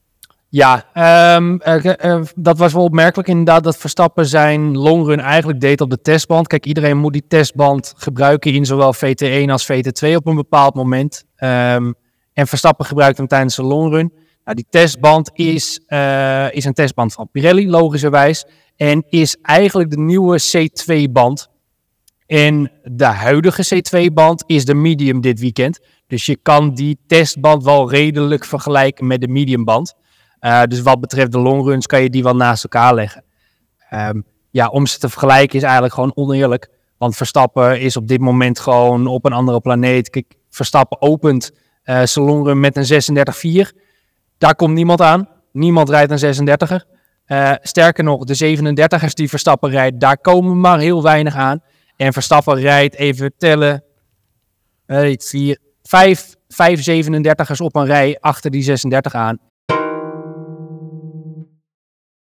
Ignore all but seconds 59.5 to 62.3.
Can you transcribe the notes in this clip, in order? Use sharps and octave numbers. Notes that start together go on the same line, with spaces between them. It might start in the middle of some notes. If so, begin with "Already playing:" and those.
D#3 E3 F#4 A#4 A#5 C6